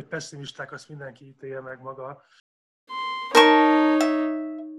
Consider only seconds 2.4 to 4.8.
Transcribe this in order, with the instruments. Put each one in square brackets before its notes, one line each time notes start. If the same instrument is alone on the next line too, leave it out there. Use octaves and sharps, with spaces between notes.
[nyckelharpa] C6
[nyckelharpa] D#4 C#5 [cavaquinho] A#4 A5 C#6
[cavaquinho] E5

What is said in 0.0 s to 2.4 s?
pessimisták, azt mindenki ítélje meg maga,